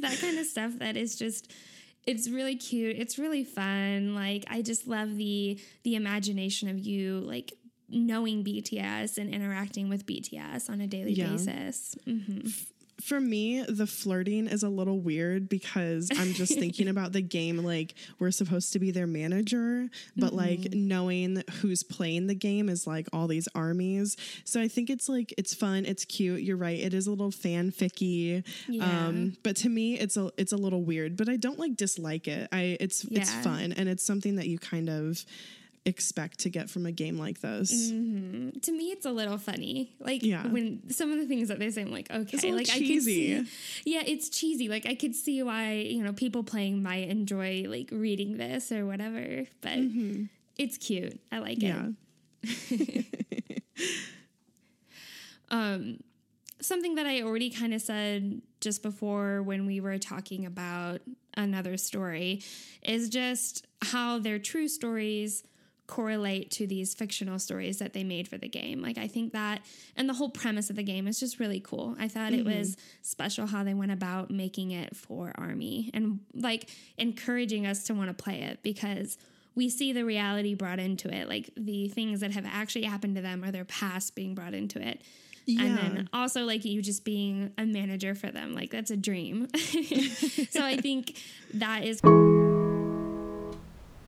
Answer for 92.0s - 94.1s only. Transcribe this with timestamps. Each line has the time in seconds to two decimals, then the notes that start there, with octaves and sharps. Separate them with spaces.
92.04 E3 G#3 C#6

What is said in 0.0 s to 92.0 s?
that kind of stuff that is just. It's really cute. It's really fun. Like I just love the the imagination of you like knowing BTS and interacting with BTS on a daily Yeah. basis. For me, the flirting is a little weird because I'm just thinking about the game like we're supposed to be their manager, but like knowing who's playing the game is like all these armies. So I think it's like it's fun, it's cute. You're right. It is a little fanficky. Yeah. Um, but to me it's a it's a little weird, but I don't like dislike it. I it's it's fun and it's something that you kind of expect to get from a game like this. to me it's a little funny like Yeah. when some of the things that they say i'm like okay like cheesy. i could see yeah it's cheesy like i could see why you know people playing might enjoy like reading this or whatever but it's cute i like Yeah. it um something that i already kind of said just before when we were talking about another story is just how their true stories correlate to these fictional stories that they made for the game. Like I think that and the whole premise of the game is just really cool. I thought it was mm-hmm. special how they went about making it for Army and like encouraging us to want to play it because we see the reality brought into it, like the things that have actually happened to them or their past being brought into it. Yeah. And then also like you just being a manager for them. Like that's a dream. so I think that is